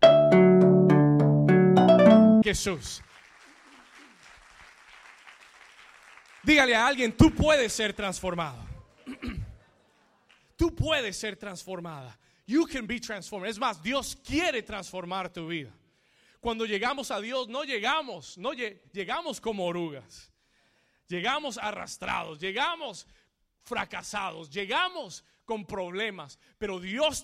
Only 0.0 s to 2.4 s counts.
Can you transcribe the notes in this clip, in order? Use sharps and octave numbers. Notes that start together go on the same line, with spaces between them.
D2 E5
F#3
D2
D3
D2
F#3
B1 F#5
E5
D5
A3 E5